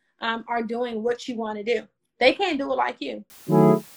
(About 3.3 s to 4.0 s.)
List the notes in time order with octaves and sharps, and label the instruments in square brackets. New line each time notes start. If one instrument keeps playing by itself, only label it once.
[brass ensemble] D#3 F#3 A3 E4 G#4